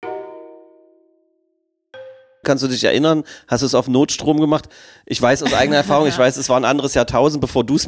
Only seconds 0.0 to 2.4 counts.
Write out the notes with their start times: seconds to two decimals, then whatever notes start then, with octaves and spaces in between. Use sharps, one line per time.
0.03 E4 F#4 G4 A#4 D#5 F#5
1.94 C5